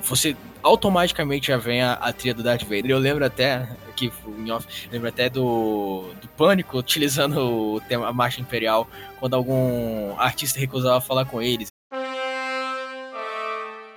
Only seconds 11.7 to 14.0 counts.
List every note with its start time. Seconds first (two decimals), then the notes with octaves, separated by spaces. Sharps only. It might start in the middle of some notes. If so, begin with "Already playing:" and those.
11.93 C4
13.13 A3 D#5 E5 G5 D6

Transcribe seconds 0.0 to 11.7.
Você automaticamente já vem a, a trilha do Darth Vader. Eu lembro até, aqui em off, lembro até do, do Pânico utilizando o tema, a marcha imperial quando algum artista recusava falar com eles.